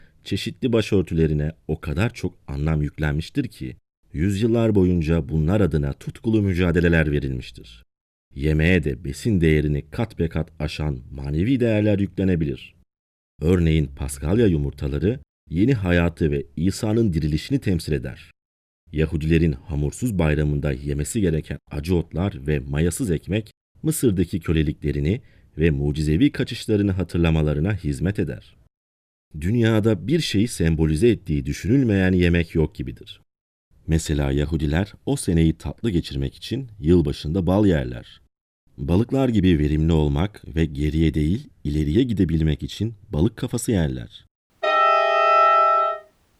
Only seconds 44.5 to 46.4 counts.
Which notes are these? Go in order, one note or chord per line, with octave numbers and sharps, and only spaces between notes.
G4 G#4 D#5 E5